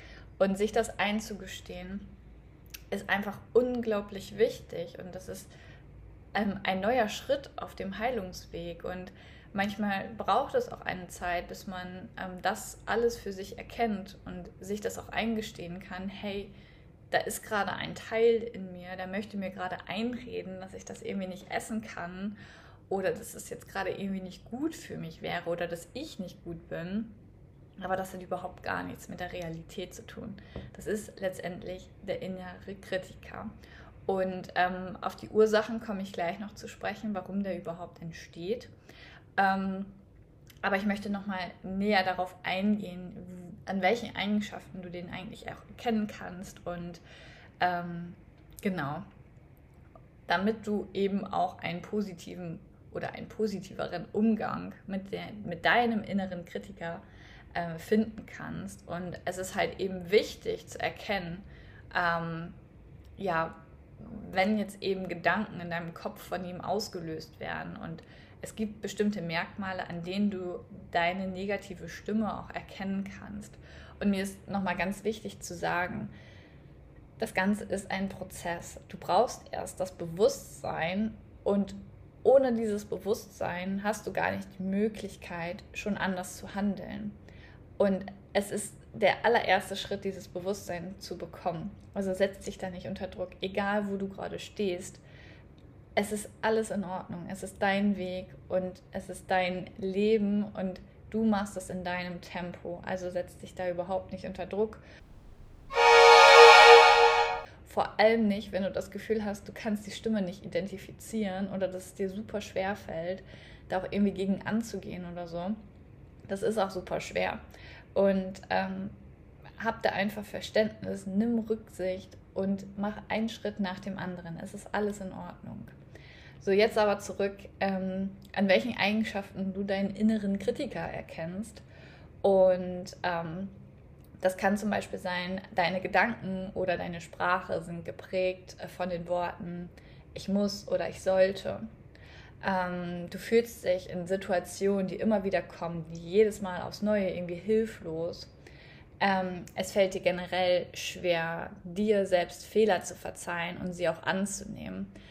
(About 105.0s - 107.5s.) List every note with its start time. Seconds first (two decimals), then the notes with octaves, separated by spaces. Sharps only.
105.76 A#4 C#5 D#5 F#5 G#5 A5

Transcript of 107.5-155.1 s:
Vor allem nicht, wenn du das Gefühl hast, du kannst die Stimme nicht identifizieren oder dass es dir super schwer fällt, da auch irgendwie gegen anzugehen oder so. Das ist auch super schwer Und ähm, hab da einfach Verständnis, nimm Rücksicht und mach einen Schritt nach dem anderen. Es ist alles in Ordnung. So, jetzt aber zurück, ähm, an welchen Eigenschaften du deinen inneren Kritiker erkennst. Und ähm, das kann zum Beispiel sein, deine Gedanken oder deine Sprache sind geprägt äh, von den Worten ich muss oder ich sollte. Ähm, du fühlst dich in Situationen, die immer wieder kommen, jedes Mal aufs Neue irgendwie hilflos. Ähm, es fällt dir generell schwer, dir selbst Fehler zu verzeihen und sie auch anzunehmen.